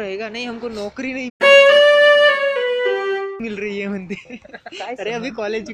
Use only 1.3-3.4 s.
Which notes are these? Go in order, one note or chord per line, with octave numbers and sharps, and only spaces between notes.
C#5
D5
C#5
B4
G4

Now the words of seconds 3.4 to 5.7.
मिल रही है म्हणते अरे अभी कॉलेज